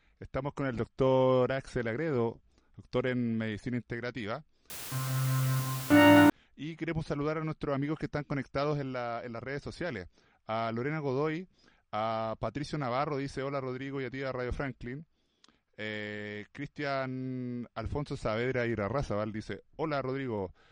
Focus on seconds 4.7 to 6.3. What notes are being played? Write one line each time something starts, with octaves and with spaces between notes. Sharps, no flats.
C3
G#2 E3 D4 F4 F#5 A#5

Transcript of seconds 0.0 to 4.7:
estamos con el doctor Axel Agredo, doctor en medicina integrativa,